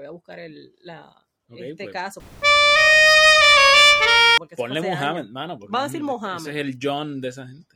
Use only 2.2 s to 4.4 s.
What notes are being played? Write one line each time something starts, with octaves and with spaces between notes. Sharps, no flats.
D5
D#5
D5
C#5
D5
A4
A#4